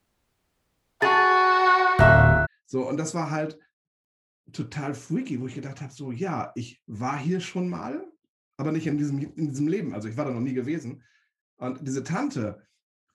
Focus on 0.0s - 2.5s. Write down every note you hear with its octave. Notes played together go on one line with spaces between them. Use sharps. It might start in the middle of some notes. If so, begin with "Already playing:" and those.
F#4 G#4 A6
D1 A#2 E5 F#6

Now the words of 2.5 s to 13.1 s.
So, und das war halt total freaky, wo ich gedacht habe, so, ja, ich war hier schon mal, aber nicht in diesem, in diesem Leben. Also ich war da noch nie gewesen. Und diese Tante,